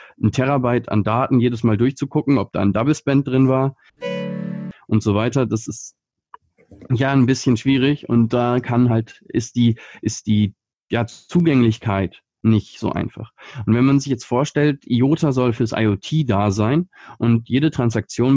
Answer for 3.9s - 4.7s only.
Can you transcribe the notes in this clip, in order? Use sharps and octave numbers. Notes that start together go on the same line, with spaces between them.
D3 F#3 A3 B4 C#5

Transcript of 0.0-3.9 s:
ein Terabyte an Daten jedes Mal durchzugucken, ob da ein Double Spend drin war